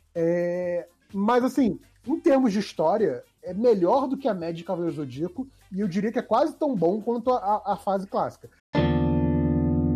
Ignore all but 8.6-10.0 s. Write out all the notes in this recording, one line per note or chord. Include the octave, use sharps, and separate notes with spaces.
E2 D3 F3 A#3 D4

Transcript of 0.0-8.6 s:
É, mas, assim, em termos de história, é melhor do que a média de Cavaleiro Zodíaco, e eu diria que é quase tão bom quanto a, a- a fase clássica.